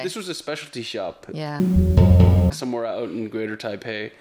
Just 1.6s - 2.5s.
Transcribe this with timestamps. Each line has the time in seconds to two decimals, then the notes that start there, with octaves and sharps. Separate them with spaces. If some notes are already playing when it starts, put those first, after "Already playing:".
Already playing: F#3
1.76 E2
1.97 F2
2.19 F2